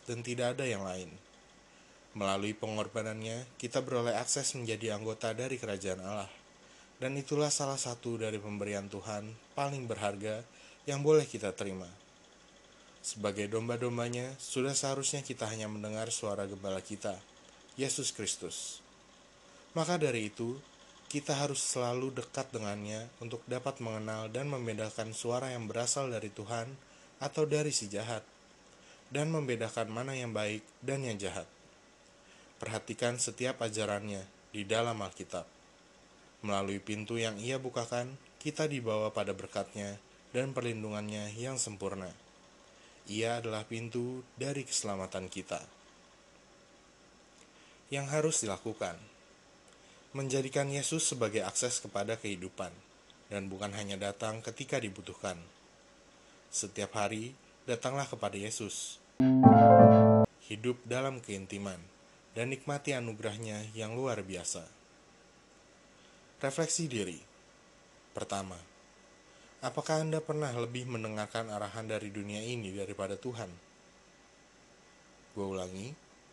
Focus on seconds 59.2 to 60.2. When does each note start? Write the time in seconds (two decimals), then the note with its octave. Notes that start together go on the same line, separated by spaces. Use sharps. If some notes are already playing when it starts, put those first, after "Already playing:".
Already playing: C3
59.43 A2 A3 G5
59.52 F5
59.61 D5
59.70 C5
59.79 A2 A3 D5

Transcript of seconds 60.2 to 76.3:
hidup dalam keintiman, dan nikmati anugerahnya yang luar biasa. Refleksi diri Pertama, apakah Anda pernah lebih mendengarkan arahan dari dunia ini daripada Tuhan? Gue ulangi,